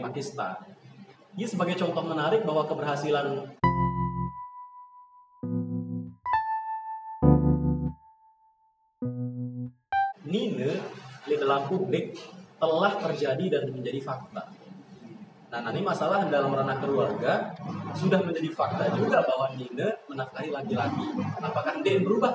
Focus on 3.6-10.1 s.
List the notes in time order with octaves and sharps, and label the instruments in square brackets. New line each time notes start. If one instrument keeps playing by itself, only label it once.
[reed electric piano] C2 C3 F3 B5
A2 F3 B3
B5
A5
D2 D3 F3 B3
B2 B3
G5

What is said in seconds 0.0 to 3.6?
Pakistan. Ini sebagai contoh menarik bahwa keberhasilan